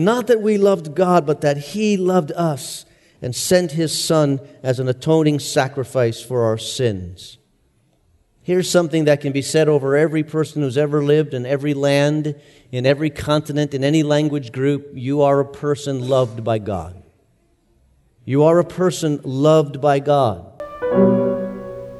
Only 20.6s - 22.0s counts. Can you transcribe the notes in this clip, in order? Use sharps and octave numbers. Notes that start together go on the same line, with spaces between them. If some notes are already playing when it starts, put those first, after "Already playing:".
Already playing: D5
B4
B2 G3 C#5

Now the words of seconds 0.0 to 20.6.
Not that we loved God, but that he loved us and sent his Son as an atoning sacrifice for our sins. Here's something that can be said over every person who's ever lived in every land, in every continent, in any language group. You are a person loved by God. You are a person loved by God.